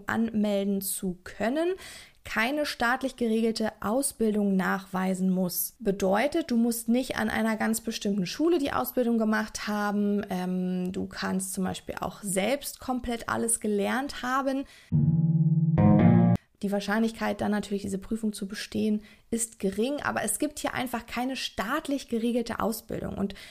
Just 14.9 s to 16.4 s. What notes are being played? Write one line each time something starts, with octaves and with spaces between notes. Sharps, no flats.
D3 E3 A#3
G#2
A#2 F3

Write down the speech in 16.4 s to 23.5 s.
Die Wahrscheinlichkeit dann natürlich diese Prüfung zu bestehen ist gering, aber es gibt hier einfach keine staatlich geregelte Ausbildung und